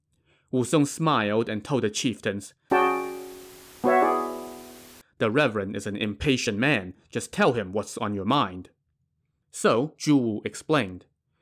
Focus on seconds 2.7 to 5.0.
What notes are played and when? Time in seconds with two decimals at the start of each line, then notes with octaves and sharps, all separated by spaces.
2.71 C#4 F#4 G#4 D5 G5 A5
3.84 B3 F#4 C#5 E5
4.02 E4 G#4 D5